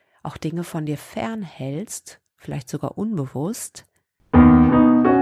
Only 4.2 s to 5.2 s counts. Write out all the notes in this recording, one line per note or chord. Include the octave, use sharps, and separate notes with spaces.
D#2 D#3 B3
B2 B3 D#4
C#4 F#4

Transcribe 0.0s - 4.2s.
auch Dinge von dir fernhältst, vielleicht sogar unbewusst,